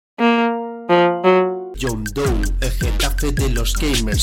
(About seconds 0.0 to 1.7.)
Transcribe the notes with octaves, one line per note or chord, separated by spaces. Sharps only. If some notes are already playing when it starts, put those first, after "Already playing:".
A#3
F3
F#3